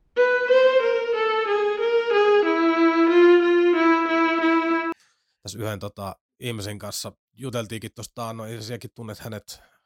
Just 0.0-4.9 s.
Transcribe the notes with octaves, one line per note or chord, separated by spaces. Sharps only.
B4
C5
A#4
A4
G#4
A#4
G#4
E4
F4
F4
E4
E4
E4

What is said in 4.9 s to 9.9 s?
Tässä yhden tota, ihmisen kanssa juteltiinkin tuosta, no sielläkin tunnet hänet,